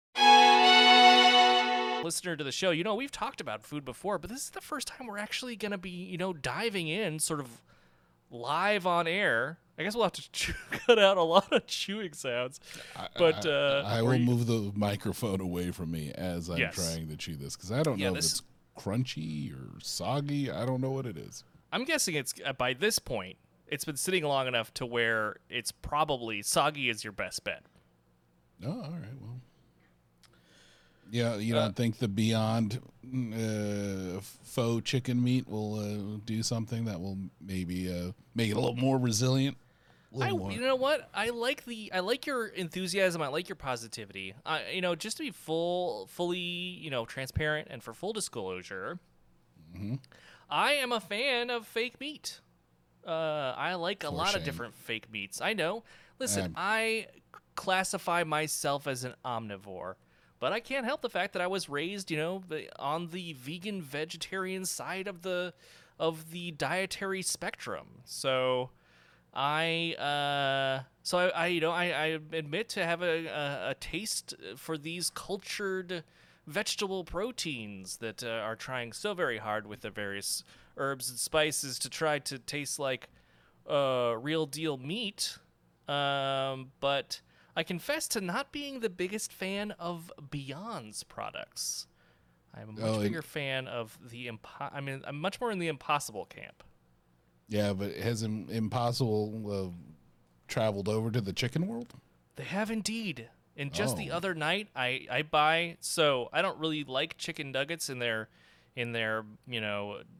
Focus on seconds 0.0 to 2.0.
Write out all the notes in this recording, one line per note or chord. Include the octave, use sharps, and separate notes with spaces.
B3 F#4 A4 G#5
F#5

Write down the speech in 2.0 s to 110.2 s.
listener to the show, you know we've talked about food before, but this is the first time we're actually going to be, you know, diving in sort of live on air I guess we'll have to chew, cut out a lot of chewing sounds. But I, uh, I will you- move the microphone away from me as I'm Yes. trying to chew this because I don't Yeah, know this- if it's crunchy or soggy. I don't know what it is. I'm guessing it's uh, by this point, it's been sitting long enough to where it's probably soggy is your best bet. Oh, all right. Well, yeah. You Uh, don't think the Beyond uh, faux chicken meat will uh, do something that will maybe uh, make it a little more resilient? I, more. you know what? I like the I like your enthusiasm. I like your positivity. I, you know, just to be full, fully, you know, transparent and for full disclosure, Mm-hmm. I am a fan of fake meat. Uh, I like a For lot shame. of different fake meats. I know. Listen, Um, I classify myself as an omnivore, but I can't help the fact that I was raised, you know, on the vegan vegetarian side of the of the dietary spectrum. So I uh so I, I you know I, I admit to have a, a, a taste for these cultured vegetable proteins that uh, are trying so very hard with the various herbs and spices to try to taste like uh real deal meat um but I confess to not being the biggest fan of Beyond's products. I'm a much Oh, bigger fan of the impo- I mean I'm much more in the impossible camp. Yeah, but has Im- Impossible uh, traveled over to the chicken world? They have indeed. And just the Oh. other night, I I buy. So I don't really like chicken nuggets in their in their you know